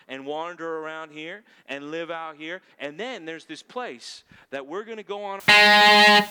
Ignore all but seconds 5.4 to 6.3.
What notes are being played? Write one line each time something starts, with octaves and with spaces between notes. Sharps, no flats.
G#3